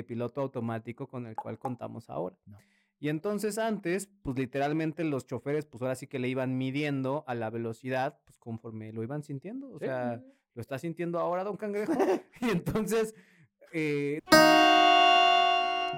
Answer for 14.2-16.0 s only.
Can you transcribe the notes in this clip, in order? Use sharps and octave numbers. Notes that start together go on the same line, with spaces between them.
D#4 F#4 F5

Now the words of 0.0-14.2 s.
piloto automático con el cual contamos ahora. No. Y entonces antes, pues literalmente los choferes, pues ahora sí que le iban midiendo a la velocidad, pues conforme lo iban sintiendo. O sea, lo está sintiendo ahora, don Cangrejo. y entonces, eh,